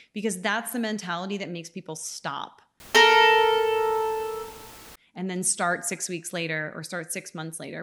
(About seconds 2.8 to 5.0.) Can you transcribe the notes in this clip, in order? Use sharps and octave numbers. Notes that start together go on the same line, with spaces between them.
A4 A#4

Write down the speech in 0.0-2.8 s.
because that's the mentality that makes people stop